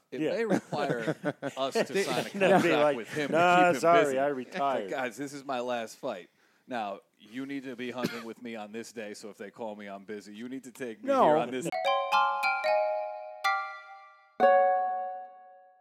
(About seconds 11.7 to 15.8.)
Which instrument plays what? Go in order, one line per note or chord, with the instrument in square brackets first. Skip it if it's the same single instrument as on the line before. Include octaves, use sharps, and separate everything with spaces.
[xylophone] E5 F#5
C#5 G5 C6
G#5 A5 C6 D6 F6
G5 F6 D7 D#7
D#5 F#5 G#5
G5 D6 F6 B6 C7
[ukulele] C#5 F#5